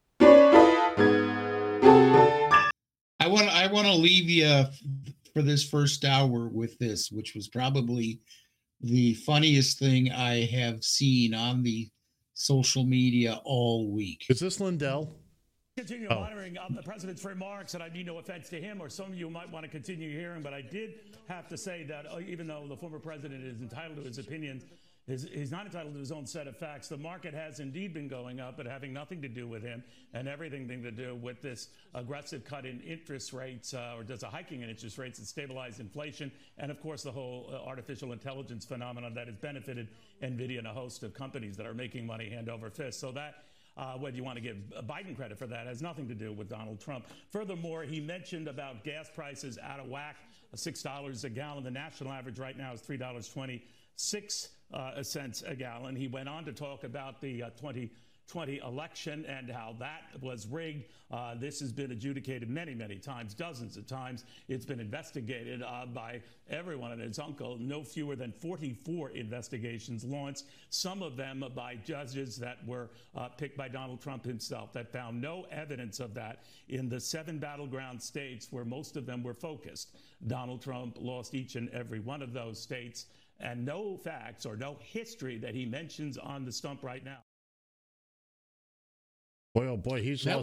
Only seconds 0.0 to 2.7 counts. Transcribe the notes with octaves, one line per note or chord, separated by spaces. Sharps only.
C#4 D4 B4 C#5
E4 F4 A4 B4 D#5
G#2 B3 G#6
C3 C4 F#4 G#4 A4
D3 A4
D6 G#6 A6 E7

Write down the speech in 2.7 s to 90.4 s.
I want I want to leave you for this first hour with this, which was probably the funniest thing I have seen on the social media all week. Is this Lindell? Continue Oh. monitoring of the president's remarks, and I mean no offense to him or some of you might want to continue hearing, but I did have to say that uh, even though the former president is entitled to his opinions, his, he's not entitled to his own set of facts. The market has indeed been going up, but having nothing to do with him and everything to do with this aggressive cut in interest rates, uh, or does a hiking in interest rates that stabilize inflation, and of course the whole uh, artificial intelligence phenomenon that has benefited NVIDIA and a host of companies that are making money hand over fist. So that uh, whether you want to give Biden credit for that has nothing to do with Donald Trump. Furthermore, he mentioned about gas prices out of whack, six dollars a gallon. The national average right now is three dollars twenty six uh, cents a gallon. He went on to talk about the uh, 2020 election and how that was rigged. Uh, this has been adjudicated many, many times, dozens of times. It's been investigated uh, by everyone and his uncle. No fewer than 44 investigations launched, some of them by judges that were uh, picked by Donald Trump himself, that found no evidence of that in the seven battleground states where most of them were focused. Donald Trump lost each and every one of those states, and no facts or no history that he mentions on the stump right now. Boy, oh boy, he's That lost.